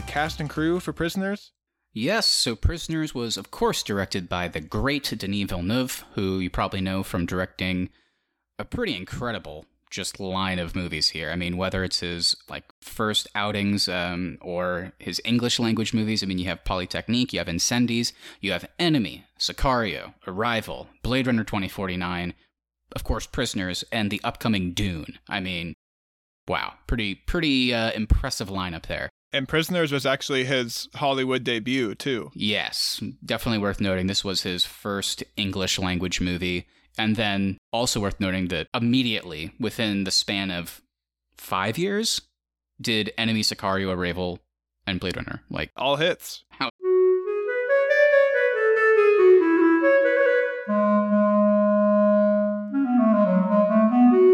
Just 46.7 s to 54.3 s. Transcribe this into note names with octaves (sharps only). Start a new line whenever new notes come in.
F#4
G#4
B4
C#5
D5
C#5
B4
A4
A4
G#4
F#4
E4
F#4
E4
C#5
B4
C#5
B4
G#3
G#3
C#4
B3
A3
G#3
F#3
G#3
A3
B3
F#4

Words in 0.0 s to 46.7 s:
cast and crew for Prisoners? Yes, so Prisoners was, of course, directed by the great Denis Villeneuve, who you probably know from directing a pretty incredible just line of movies here. I mean, whether it's his like first outings um, or his English language movies. I mean, you have Polytechnique, you have Incendies, you have Enemy, Sicario, Arrival, Blade Runner 2049, of course, Prisoners, and the upcoming Dune. I mean, wow, pretty pretty uh, impressive lineup there. And Prisoners was actually his Hollywood debut too. Yes, definitely worth noting. This was his first English language movie. And then also worth noting that immediately within the span of five years, did Enemy, Sicario, Arrival, and Blade Runner. Like all hits. How